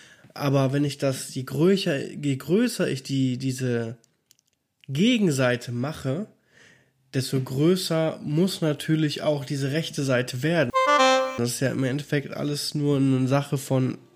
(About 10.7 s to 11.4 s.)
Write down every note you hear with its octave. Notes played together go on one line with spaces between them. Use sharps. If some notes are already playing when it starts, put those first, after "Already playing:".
C5
D4
C4